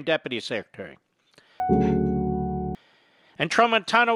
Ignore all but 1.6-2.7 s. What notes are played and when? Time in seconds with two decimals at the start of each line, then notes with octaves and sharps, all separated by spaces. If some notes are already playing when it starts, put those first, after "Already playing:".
Already playing: F#5
1.69 D2 C#3 F#3 A3